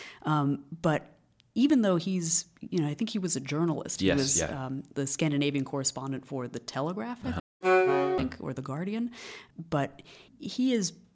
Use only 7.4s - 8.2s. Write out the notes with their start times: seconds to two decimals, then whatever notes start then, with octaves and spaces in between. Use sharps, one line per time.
7.64 F#3 F#4
7.87 C#3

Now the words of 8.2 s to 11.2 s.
think, or the Guardian. But he is,